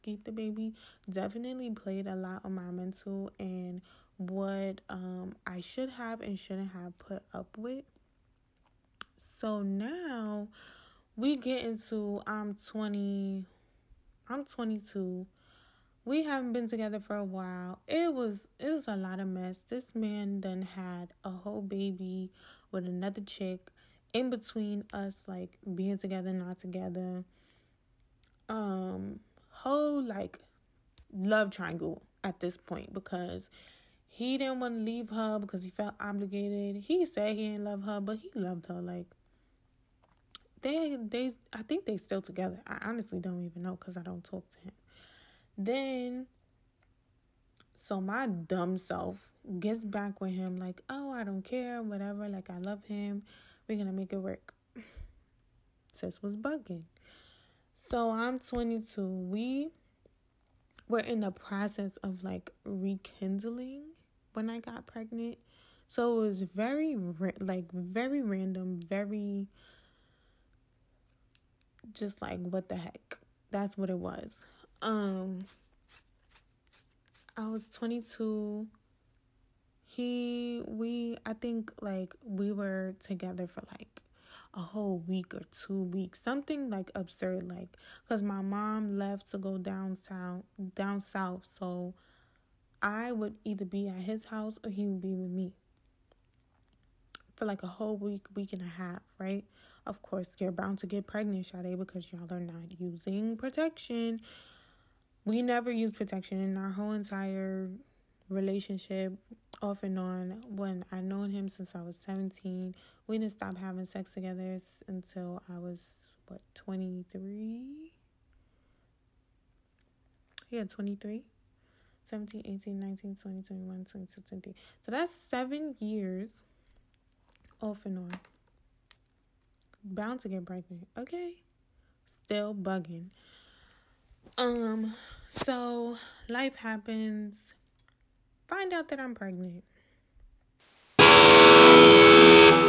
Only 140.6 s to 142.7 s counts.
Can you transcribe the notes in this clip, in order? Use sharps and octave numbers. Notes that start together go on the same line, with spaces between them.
G#4 B4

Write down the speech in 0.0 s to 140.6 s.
keep the baby definitely played a lot on my mental and what um I should have and shouldn't have put up with. So now we get into I'm 20 I'm 22. We haven't been together for a while. It was it was a lot of mess. This man then had a whole baby with another chick in between us like being together not together. Um whole like love triangle at this point because he didn't want to leave her because he felt obligated. He said he didn't love her, but he loved her like they they I think they still together. I honestly don't even know because I don't talk to him. Then so my dumb self gets back with him like, oh, I don't care, whatever. Like I love him. We're gonna make it work. Sis was bugging. So I'm 22. We were in the process of like rekindling when I got pregnant. So it was very like very random, very just like what the heck. That's what it was. Um I was 22. He we I think like we were together for like a whole week or two weeks something like absurd like because my mom left to go down down south so i would either be at his house or he would be with me for like a whole week, week and a half, right? Of course, you're bound to get pregnant, Sade, because y'all are not using protection. We never used protection in our whole entire relationship, off and on. When I known him since I was 17, we didn't stop having sex together until I was, what, 23? Yeah, 23. 17, 18, 19, 20, 21, 22, 23. So that's seven years off and on. Bound to get pregnant. Okay. Still bugging. Um, so life happens. Find out that I'm pregnant.